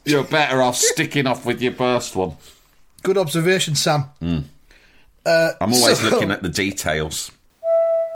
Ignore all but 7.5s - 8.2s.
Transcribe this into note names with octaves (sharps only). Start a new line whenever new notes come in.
E5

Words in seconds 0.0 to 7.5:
you're better off sticking off with your first one. Good observation, Sam. Hmm. Uh, I'm always So- looking at the details.